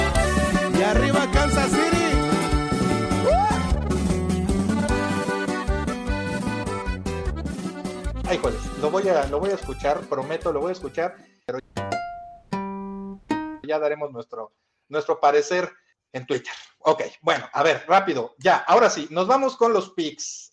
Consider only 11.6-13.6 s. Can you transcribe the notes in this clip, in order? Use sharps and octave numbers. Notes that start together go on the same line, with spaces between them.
G2
F5
G3
D#4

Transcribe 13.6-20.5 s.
ya daremos nuestro, nuestro parecer en Twitter. Ok, bueno, a ver, rápido, ya, ahora sí, nos vamos con los picks.